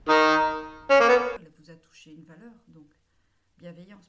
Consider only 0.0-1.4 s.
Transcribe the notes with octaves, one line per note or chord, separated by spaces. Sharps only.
D#3 D#4
C#4
A#3
B3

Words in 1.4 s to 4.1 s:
elle vous a touché une valeur, donc bienveillance